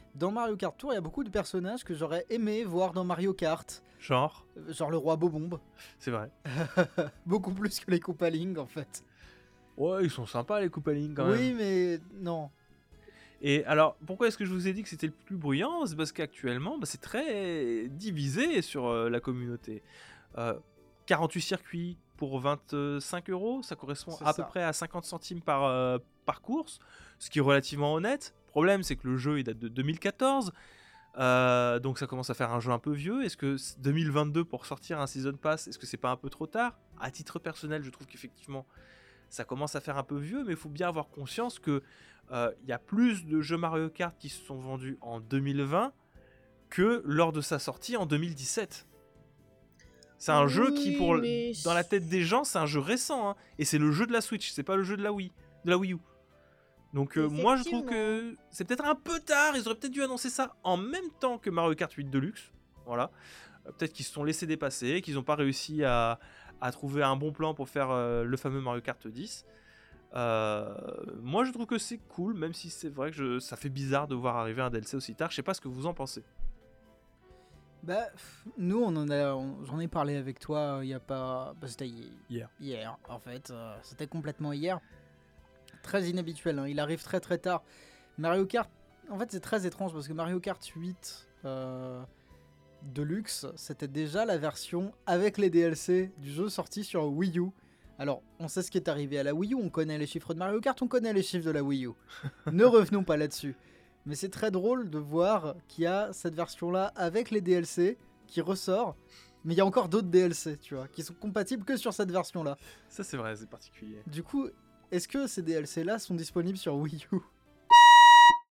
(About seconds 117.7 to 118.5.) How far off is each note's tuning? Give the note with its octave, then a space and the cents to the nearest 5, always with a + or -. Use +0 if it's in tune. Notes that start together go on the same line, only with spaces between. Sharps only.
A#5 +45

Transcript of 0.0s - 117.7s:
dans Mario Kart Tour, il y a beaucoup de personnages que j'aurais aimé voir dans Mario Kart. Genre, Euh, Genre le roi Bobombe. c'est vrai. beaucoup plus que les Koopaling en fait. Ouais, ils sont sympas les Koopaling quand oui, même. mais non. Et alors, pourquoi est-ce que je vous ai dit que c'était le plus bruyant? C'est parce qu'actuellement, bah, c'est très divisé sur euh, la communauté. Euh, 48 circuits pour 25 euros, ça correspond à ça. peu près à 50 centimes par, euh, par course, ce qui est relativement honnête. Le problème, c'est que le jeu il date de 2014. euh, donc ça commence à faire un jeu un peu vieux. Est-ce que c- 2022 pour sortir un season pass, est-ce que c'est pas un peu trop tard? À titre personnel, je trouve qu'effectivement ça commence à faire un peu vieux, mais il faut bien avoir conscience que euh, il y a plus de jeux Mario Kart qui se sont vendus en 2020 que lors de sa sortie en 2017. C'est un jeu qui, Oui, pour mais dans la tête des gens, c'est un jeu récent, hein. et c'est le jeu de la Switch, c'est pas le jeu de la Wii, de la Wii U. Donc euh, moi je trouve que c'est peut-être un peu tard, ils auraient peut-être dû annoncer ça en même temps que Mario Kart 8 Deluxe. Voilà. Euh, peut-être qu'ils se sont laissés dépasser, qu'ils n'ont pas réussi à, à trouver un bon plan pour faire euh, le fameux Mario Kart 10. Euh, moi je trouve que c'est cool, même si c'est vrai que je- ça fait bizarre de voir arriver un DLC aussi tard. Je sais pas ce que vous en pensez. Bah, pff, nous, on en a, on- j'en ai parlé avec toi euh, il y a pas. Bah, c'était hi- Hier. Hier, en fait. euh, c'était complètement hier. Très inhabituel, hein, il arrive très très tard. Mario Kart, en fait, c'est très étrange parce que Mario Kart 8 euh, Deluxe, c'était déjà la version avec les DLC du jeu sorti sur Wii U. Alors, on sait ce qui est arrivé à la Wii U, on connaît les chiffres de Mario Kart, on connaît les chiffres de la Wii U. ne revenons pas là-dessus. Mais c'est très drôle de voir qu'il y a cette version-là avec les DLC qui ressort. Mais il y a encore d'autres DLC, tu vois, qui sont compatibles que sur cette version-là. Ça c'est vrai, c'est particulier. Du coup, est-ce que ces DLC-là sont disponibles sur Wii U?